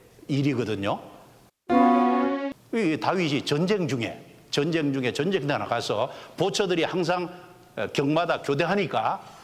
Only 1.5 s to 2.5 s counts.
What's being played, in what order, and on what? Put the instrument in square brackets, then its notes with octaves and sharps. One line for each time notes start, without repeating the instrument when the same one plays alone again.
[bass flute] B3 [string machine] C#4 [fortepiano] F4 [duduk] F#4